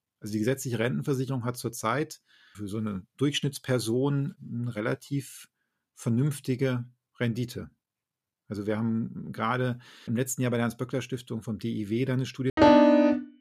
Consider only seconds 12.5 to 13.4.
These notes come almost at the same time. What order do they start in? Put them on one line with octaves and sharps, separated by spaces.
D#4 D4 B3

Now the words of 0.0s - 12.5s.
Also die gesetzliche Rentenversicherung hat zurzeit für so eine Durchschnittsperson eine relativ vernünftige Rendite. Also wir haben gerade im letzten Jahr bei der Hans-Böckler-Stiftung vom DIW da eine Studie